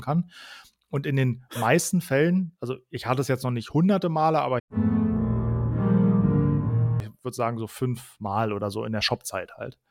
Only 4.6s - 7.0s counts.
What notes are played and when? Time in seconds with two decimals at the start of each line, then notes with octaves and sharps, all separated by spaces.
4.71 F2 G#2 A3 B3
5.06 A1 D#2 A#2
5.71 A#2 D#3 F3 G3 G#3 A#3
6.18 G#1 D2 D3 A#3
6.59 E2 A#2 D#3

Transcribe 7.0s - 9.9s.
ich würde sagen so fünf Mal oder so in der Shopzeit halt.